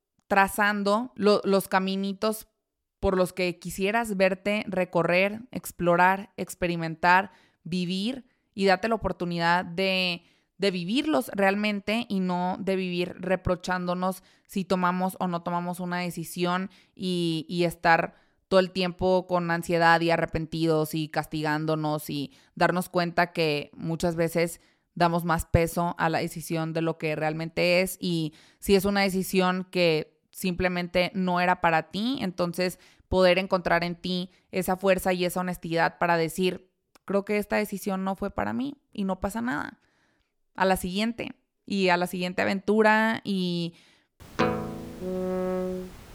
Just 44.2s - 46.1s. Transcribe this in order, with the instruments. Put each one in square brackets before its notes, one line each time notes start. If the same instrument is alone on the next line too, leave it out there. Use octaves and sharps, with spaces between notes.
[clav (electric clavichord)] E2 A2 B3
[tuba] F#3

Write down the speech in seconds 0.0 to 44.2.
trazando los caminitos por los que quisieras verte recorrer, explorar, experimentar, vivir y date la oportunidad de de vivirlos realmente y no de vivir reprochándonos si tomamos o no tomamos una decisión y, estar todo el tiempo con ansiedad y arrepentidos y castigándonos y darnos cuenta que muchas veces damos más peso a la decisión de lo que realmente es y si es una decisión que simplemente no era para ti, entonces poder encontrar en ti esa fuerza y esa honestidad para decir, creo que esta decisión no fue para mí y no pasa nada a la siguiente y a la siguiente aventura y